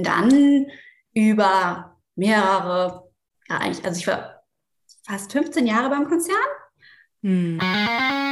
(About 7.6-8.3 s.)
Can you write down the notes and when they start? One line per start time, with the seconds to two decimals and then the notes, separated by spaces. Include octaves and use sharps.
7.62 F#3
7.74 G#3
7.86 A#3
7.98 C4
8.09 C#4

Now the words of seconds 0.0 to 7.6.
dann über mehrere, ja eigentlich, also ich war fast 15 Jahre beim Konzern hm.